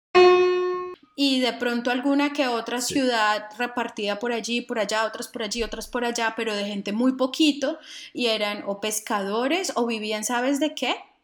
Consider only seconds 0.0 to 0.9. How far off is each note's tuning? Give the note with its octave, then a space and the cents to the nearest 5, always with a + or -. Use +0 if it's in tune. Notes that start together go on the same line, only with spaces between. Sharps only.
F#4 -40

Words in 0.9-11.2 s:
y de pronto alguna que otra ciudad repartida por allí, por allá, otras por allí, otras por allá, pero de gente muy poquito, y eran o pescadores o vivían, ¿sabes de qué?